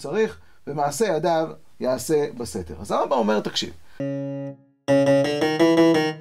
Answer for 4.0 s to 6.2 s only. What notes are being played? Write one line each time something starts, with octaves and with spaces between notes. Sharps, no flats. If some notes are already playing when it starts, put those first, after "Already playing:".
Already playing: C#3
C#3
C#3
D3
D#3
E3
E3
D#3